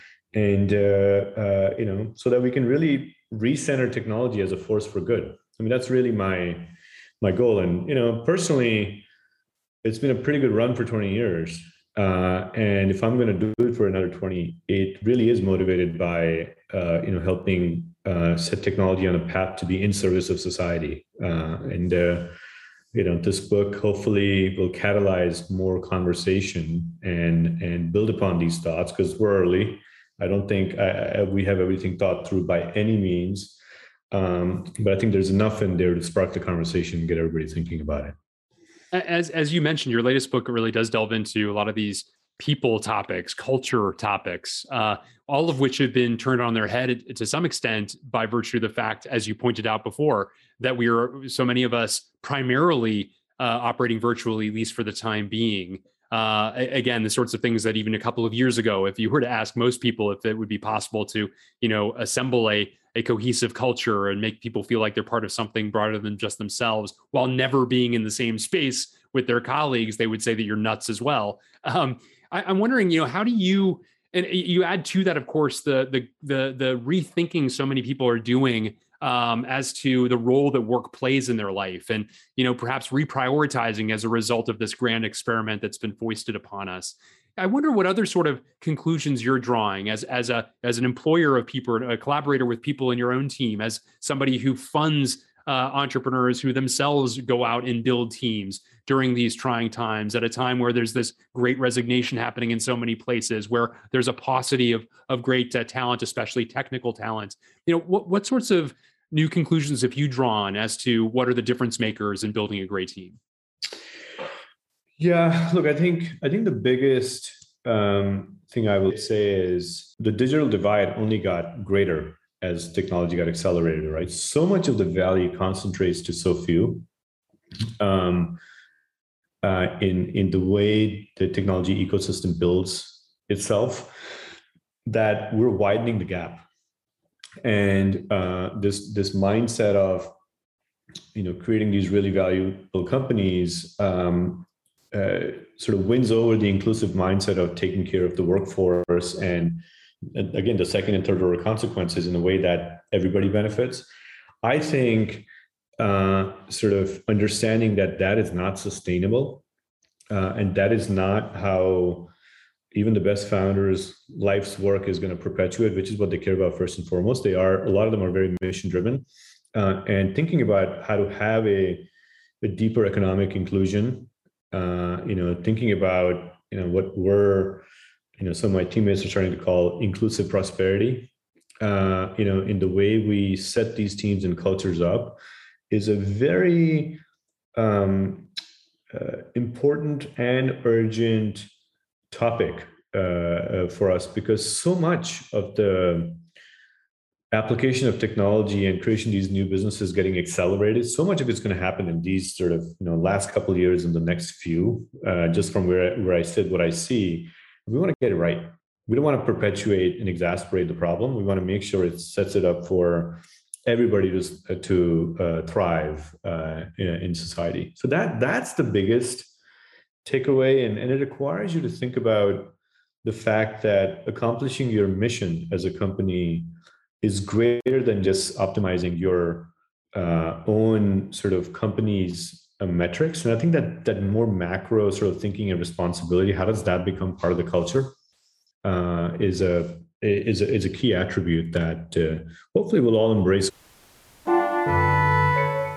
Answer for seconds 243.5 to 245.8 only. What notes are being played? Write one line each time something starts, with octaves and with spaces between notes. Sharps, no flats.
D4 F4 F#5 A5
F#2 D3 A4 B4
C#5 C#7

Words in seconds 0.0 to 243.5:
and uh, uh you know so that we can really recenter technology as a force for good. I mean that's really my my goal. And you know personally, it's been a pretty good run for 20 years. Uh, and if I'm going to do it for another 20, it really is motivated by uh, you know helping uh, set technology on a path to be in service of society. Uh, and uh, you know this book hopefully will catalyze more conversation and and build upon these thoughts because we're early. I don't think I, I, we have everything thought through by any means, um, but I think there's enough in there to spark the conversation and get everybody thinking about it as as you mentioned, your latest book really does delve into a lot of these people topics, culture topics, uh, all of which have been turned on their head to some extent by virtue of the fact, as you pointed out before, that we are so many of us primarily uh, operating virtually, at least for the time being. Uh, again, the sorts of things that even a couple of years ago, if you were to ask most people if it would be possible to, you know, assemble a a cohesive culture and make people feel like they're part of something broader than just themselves while never being in the same space with their colleagues, they would say that you're nuts as well. Um, I, am wondering, you know, how do you and you add to that, of course, the the the the rethinking so many people are doing um, as to the role that work plays in their life, and you know, perhaps reprioritizing as a result of this grand experiment that's been foisted upon us. I wonder what other sort of conclusions you're drawing as as a as an employer of people, a collaborator with people in your own team, as somebody who funds uh, entrepreneurs who themselves go out and build teams during these trying times at a time where there's this great resignation happening in so many places where there's a paucity of of great uh, talent especially technical talent you know what what sorts of new conclusions have you drawn as to what are the difference makers in building a great team yeah, look, I think I think the biggest um, thing I would say is the digital divide only got greater as technology got accelerated. Right, so much of the value concentrates to so few. Um, uh, in in the way the technology ecosystem builds itself, that we're widening the gap, and uh, this this mindset of you know creating these really valuable companies um, uh, sort of wins over the inclusive mindset of taking care of the workforce and, and again the second and third order consequences in a way that everybody benefits. I think uh, sort of understanding that that is not sustainable uh, and that is not how even the best founders life's work is going to perpetuate which is what they care about first and foremost they are a lot of them are very mission driven uh, and thinking about how to have a, a deeper economic inclusion uh, you know, thinking about you know what we're you know some of my teammates are starting to call inclusive prosperity. Uh, you know, in the way we set these teams and cultures up, is a very um, uh, important and urgent topic uh, uh, for us because so much of the application of technology and creation of these new businesses getting accelerated so much of it's going to happen in these sort of you know last couple of years and the next few uh, just from where, where i sit what i see. We want to get it right. We don't want to perpetuate and exasperate the problem. We want to make sure it sets it up for everybody to, to uh, thrive uh, in, in, society so that that's the biggest takeaway and, and it requires you to think about the fact that accomplishing your mission as a company is greater than just optimizing your uh, own sort of company's uh, metrics. And I think that that more macro sort of thinking and responsibility, how does that become part of the culture, uh, is a is a, is a key attribute that uh, hopefully we'll all embrace